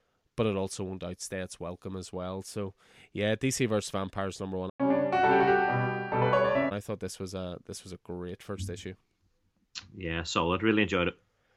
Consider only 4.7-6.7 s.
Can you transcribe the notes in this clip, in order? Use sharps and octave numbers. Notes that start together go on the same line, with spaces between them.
C#3 G3 C#4
D4
F#4
C#3 G3 G4 A4
F#4
G4
B2 G3
B2 G3 A4
B4
C#5
D5
C#3 E5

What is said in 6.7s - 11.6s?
I thought this was a this was a great first issue. Yeah, solid. Really enjoyed it.